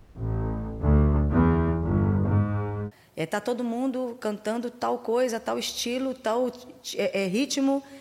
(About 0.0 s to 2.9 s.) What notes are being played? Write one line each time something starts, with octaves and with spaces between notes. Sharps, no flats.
A1
D2
E2
G1
G#2